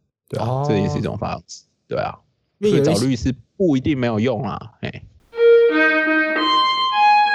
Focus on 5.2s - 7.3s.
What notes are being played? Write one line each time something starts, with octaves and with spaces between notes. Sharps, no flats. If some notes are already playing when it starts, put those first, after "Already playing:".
A#4
D#4
D#4
C6
G#5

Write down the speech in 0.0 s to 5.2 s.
对啊，这也是一种方式。对啊，所以找律师不一定没有用啊，哎，